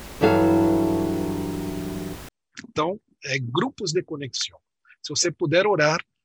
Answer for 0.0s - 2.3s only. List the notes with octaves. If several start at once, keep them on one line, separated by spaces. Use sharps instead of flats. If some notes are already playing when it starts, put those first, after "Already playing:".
G2 E3 F#3 A4 F5